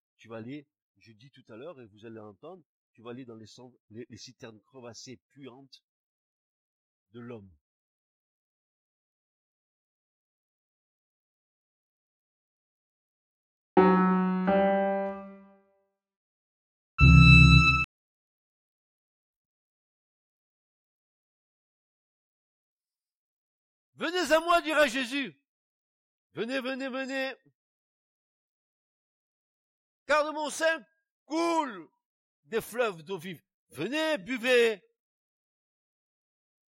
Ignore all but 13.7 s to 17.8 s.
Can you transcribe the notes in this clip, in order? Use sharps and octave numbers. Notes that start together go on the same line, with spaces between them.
F#3
G3
C#2 C3 E3 E6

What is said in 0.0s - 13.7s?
tu vas aller, je dis tout à l'heure et vous allez entendre, tu vas aller dans les, les, les citernes crevassées puantes de l'homme.